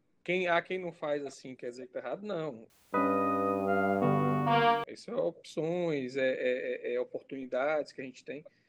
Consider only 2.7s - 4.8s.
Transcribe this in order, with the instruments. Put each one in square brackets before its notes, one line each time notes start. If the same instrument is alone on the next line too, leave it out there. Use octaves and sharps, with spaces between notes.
[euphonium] G2 [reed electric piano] C#4 B4 [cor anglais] D#5
[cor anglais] F5
[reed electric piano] D3 B3 [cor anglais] F#4
[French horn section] A#3